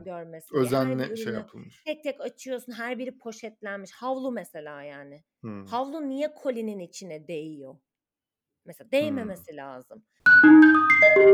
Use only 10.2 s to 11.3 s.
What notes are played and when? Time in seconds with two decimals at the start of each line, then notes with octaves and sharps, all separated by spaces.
10.26 F#6
10.43 D#4
10.62 G6
10.75 D#6
10.90 C7
11.02 D#5
11.16 G4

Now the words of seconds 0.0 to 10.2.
hı. görmesin. Her bir Özenle şey yapılmış. tek tek açıyorsun. Her biri poşetlenmiş. Havlu mesela yani. Hı. Havlu niye kolinin içine değiyor? Mesela Hı. değmemesi lazım.